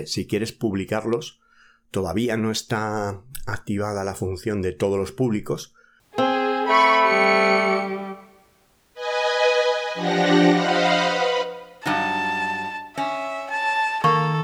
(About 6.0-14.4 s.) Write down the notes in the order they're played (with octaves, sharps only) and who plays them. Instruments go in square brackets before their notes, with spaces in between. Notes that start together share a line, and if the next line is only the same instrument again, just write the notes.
[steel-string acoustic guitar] C4 [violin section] G#4
[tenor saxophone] A3 [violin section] B5 C#6
[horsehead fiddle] G3 G4 [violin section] C#7
[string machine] B4 D#5 G#5
F3 D4 G4 F#5 A#6
C5 D#5 F5 F#5 B5
B4
[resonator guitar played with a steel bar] G2 F#3 D#4 [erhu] A5
[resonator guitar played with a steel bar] C#4 [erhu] E5
[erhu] A5
[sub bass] D#3 [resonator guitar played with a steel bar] A#3 [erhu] A4 [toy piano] C#6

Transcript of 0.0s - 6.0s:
Si quieres publicarlos, todavía no está activada la función de todos los públicos,